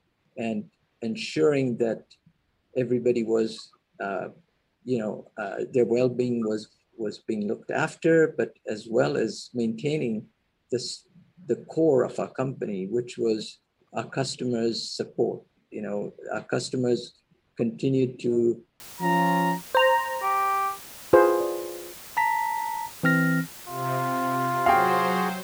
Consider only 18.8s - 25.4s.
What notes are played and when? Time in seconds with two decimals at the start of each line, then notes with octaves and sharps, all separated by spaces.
19.01 F3 C#4 F4 A#5
19.75 C5 A#5
20.22 G4
21.13 E4 F4 G#4 B4 C5
21.40 D5
22.17 A5 A#5 B6
23.03 E3 C4 F6 A#6
23.67 C3 F4
24.66 F#3 F#4 G#4 C5 F5 G5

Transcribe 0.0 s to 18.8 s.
and ensuring that everybody was, uh, you know, uh, their well-being was was being looked after, but as well as maintaining this the core of our company, which was our customers' support. You know, our customers continued to